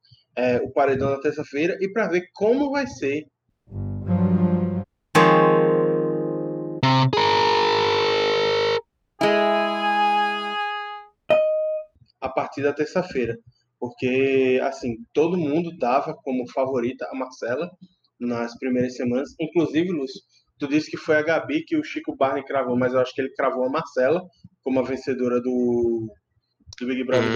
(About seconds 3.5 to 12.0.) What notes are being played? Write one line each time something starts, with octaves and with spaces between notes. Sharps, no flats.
G1
G2 F3 F#3
D#3 F3 G#3 C4 C#5
C3
G#4 A#4
G#3 E4 G#4 G#5
D#5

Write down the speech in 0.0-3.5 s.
é, o paredão na terça-feira e para ver como vai ser